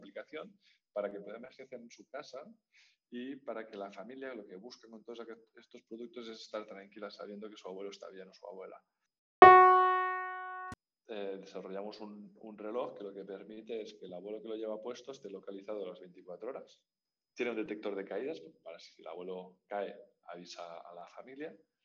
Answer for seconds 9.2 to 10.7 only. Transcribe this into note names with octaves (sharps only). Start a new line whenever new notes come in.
F#4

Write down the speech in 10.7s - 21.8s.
Eh, desarrollamos un, reloj que lo que permite es que el abuelo que lo lleva puesto esté localizado a las 24 horas. Tiene un detector de caídas, para si el abuelo cae, avisa a la familia.